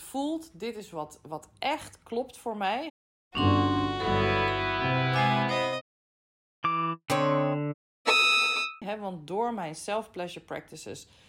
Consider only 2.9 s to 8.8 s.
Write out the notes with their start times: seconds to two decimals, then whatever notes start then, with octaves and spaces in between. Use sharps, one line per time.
3.35 G1 D3 C#4 D4 F#4 C6
4.00 G1 F#3 B3 E4 A4
4.48 B5
4.81 C3
5.14 G#3 E5 G#5 D6
5.49 C5 D#5
6.64 E3 D6
7.10 D3 C4 D#4 C#5
8.06 D#6 E6